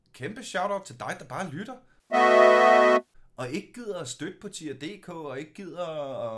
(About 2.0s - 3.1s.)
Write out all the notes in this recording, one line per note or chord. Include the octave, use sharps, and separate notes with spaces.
A3 B3 F#4 D#5 E5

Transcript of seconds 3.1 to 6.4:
og ikke gider at støtte på tier.dk, og ikke gider